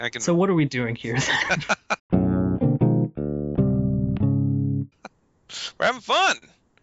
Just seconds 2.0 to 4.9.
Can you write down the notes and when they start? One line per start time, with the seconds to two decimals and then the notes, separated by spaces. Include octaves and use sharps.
2.12 B1 F#2 A2
2.61 B2 D3 A#3 C4
2.81 B2 D#3 F3 G#3
3.17 D2
3.58 D1 C3 G3
4.20 G#2 C#3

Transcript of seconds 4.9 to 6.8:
we're having fun.